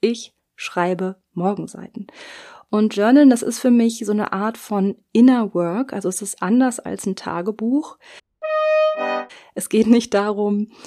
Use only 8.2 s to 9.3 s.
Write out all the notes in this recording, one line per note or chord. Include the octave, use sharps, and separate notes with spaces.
D#5
G3 B3 D4 D#5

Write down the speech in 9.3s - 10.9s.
Es geht nicht darum,